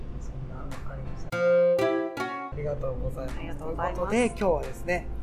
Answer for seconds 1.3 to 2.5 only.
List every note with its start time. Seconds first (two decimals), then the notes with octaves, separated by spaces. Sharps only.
1.32 F3
1.79 E4 G4
2.17 C#4 F#4